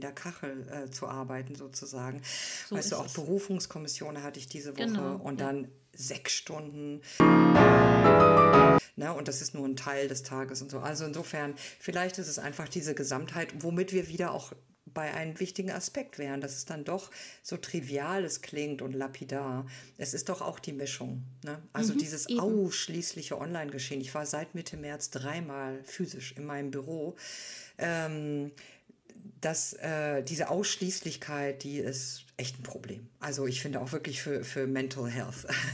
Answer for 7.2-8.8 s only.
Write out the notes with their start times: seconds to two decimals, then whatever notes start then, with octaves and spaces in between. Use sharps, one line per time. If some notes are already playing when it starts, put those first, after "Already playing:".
Already playing: C#3 F3 A#3 D#4 C#6
7.55 C2 A#2 F3 G#3
8.04 G2 E3 G#3 E6
8.20 D#6
8.37 D6
8.53 D2 C#3 E3 G#3 D#6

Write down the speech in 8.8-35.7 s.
ne, und das ist nur ein Teil des Tages und so. Also insofern, vielleicht ist es einfach diese Gesamtheit, womit wir wieder auch bei einem wichtigen Aspekt wären, dass es dann doch so trivial es klingt und lapidar. Es ist doch auch die Mischung. Ne? Also mhm, dieses eben. ausschließliche Online-Geschehen. Ich war seit Mitte März dreimal physisch in meinem Büro. Ähm, dass äh, diese Ausschließlichkeit, die ist echt ein Problem. Also ich finde auch wirklich für, für Mental Health